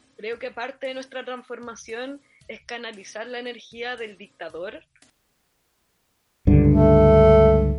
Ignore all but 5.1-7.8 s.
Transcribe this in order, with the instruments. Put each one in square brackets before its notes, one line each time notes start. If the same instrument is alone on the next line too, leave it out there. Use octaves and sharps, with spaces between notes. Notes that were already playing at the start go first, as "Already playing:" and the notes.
[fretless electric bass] C#2 G2 D3
[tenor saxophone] A3